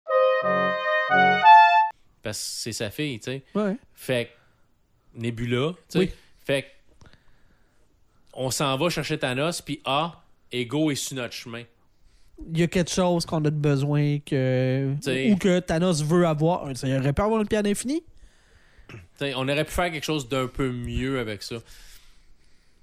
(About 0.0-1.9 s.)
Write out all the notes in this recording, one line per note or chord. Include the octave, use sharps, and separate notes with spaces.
C5 D#5
F#2 C#3 F#3 C5 D#5
F#2 C#3 F#3 D#5 F#5
F5 A5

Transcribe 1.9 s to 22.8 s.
Parce que c'est sa fille, tu sais. Ouais. Fait que Nebula, tu sais. Oui. Fait que on s'en va chercher Thanos, puis ah, Ego est sur notre chemin. il y a quelque chose qu'on a de besoin que T'sais- ou que Thanos veut avoir. Ça aurait pu avoir une pierre d'infini. On aurait pu faire quelque chose d'un peu mieux avec ça.